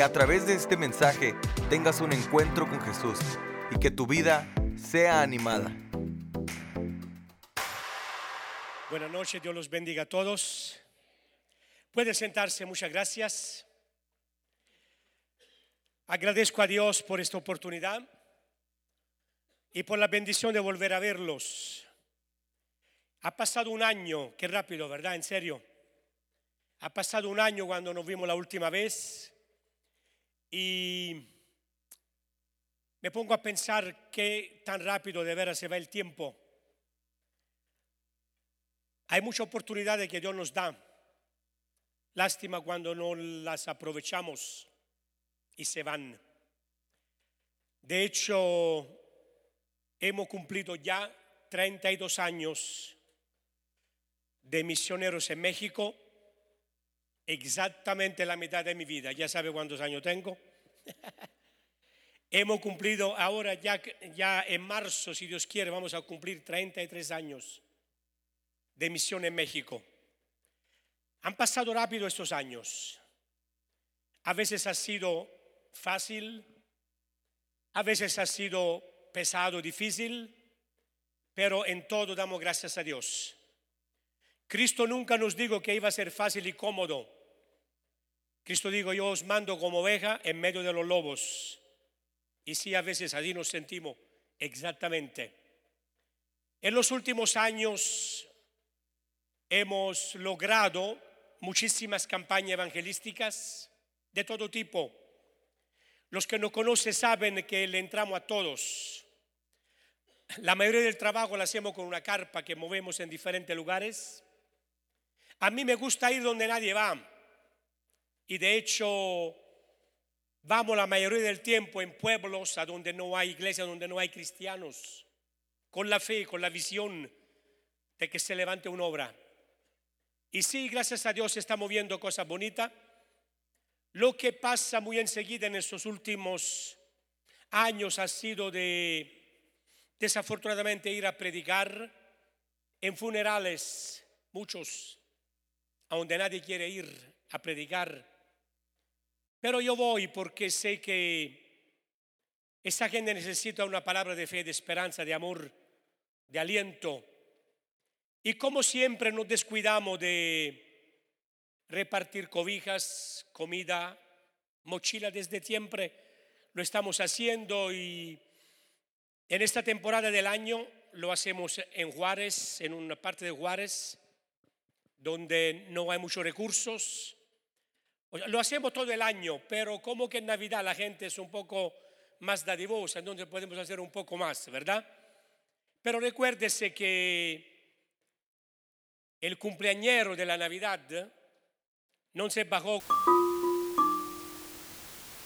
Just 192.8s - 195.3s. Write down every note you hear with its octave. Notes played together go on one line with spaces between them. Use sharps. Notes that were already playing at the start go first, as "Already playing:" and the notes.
D6
F4 D#6
F4
D#4 D6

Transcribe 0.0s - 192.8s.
a través de este mensaje tengas un encuentro con Jesús y que tu vida sea animada. Buenas noches, Dios los bendiga a todos. Puede sentarse, muchas gracias. Agradezco a Dios por esta oportunidad y por la bendición de volver a verlos. Ha pasado un año, qué rápido, ¿verdad? En serio. Ha pasado un año cuando nos vimos la última vez y me pongo a pensar qué tan rápido de veras se va el tiempo. Hay muchas oportunidades que Dios nos da. Lástima cuando no las aprovechamos y se van. De hecho, hemos cumplido ya 32 años de misioneros en México, exactamente la mitad de mi vida. Ya sabe cuántos años tengo. Hemos cumplido ahora, ya, en marzo, si Dios quiere, vamos a cumplir 33 años de misión en México. Han pasado rápido estos años. A veces ha sido fácil, a veces ha sido pesado, difícil, pero en todo damos gracias a Dios. Cristo nunca nos dijo que iba a ser fácil y cómodo. Cristo dijo, yo os mando como oveja en medio de los lobos. Y sí, a veces así nos sentimos exactamente. En los últimos años hemos logrado muchísimas campañas evangelísticas de todo tipo. Los que no conocen saben que le entramos a todos. La mayoría del trabajo lo hacemos con una carpa que movemos en diferentes lugares. A mí me gusta ir donde nadie va. Y de hecho, vamos la mayoría del tiempo en pueblos a donde no hay iglesia, donde no hay cristianos, con la fe, con la visión de que se levante una obra. Y sí, gracias a Dios se está moviendo cosas bonitas. Lo que pasa muy enseguida en estos últimos años ha sido de, desafortunadamente, ir a predicar en funerales, muchos a donde nadie quiere ir a predicar. Pero yo voy porque sé que esa gente necesita una palabra de fe, de esperanza, de amor, de aliento. Y como siempre nos descuidamos de repartir cobijas, comida, mochila desde siempre, lo estamos haciendo y en esta temporada del año lo hacemos en Juárez, en una parte de Juárez, donde no hay muchos recursos. Lo hacemos todo el año, pero como que en Navidad la gente es un poco más dadivosa, entonces podemos hacer un poco más, ¿verdad? Pero recuérdese que el cumpleañero de la Navidad no se bajó